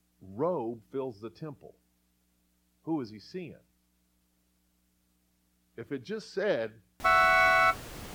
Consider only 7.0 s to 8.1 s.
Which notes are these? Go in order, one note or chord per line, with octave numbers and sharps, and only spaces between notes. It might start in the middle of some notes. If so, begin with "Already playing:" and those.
E5 F#5 C#6 E6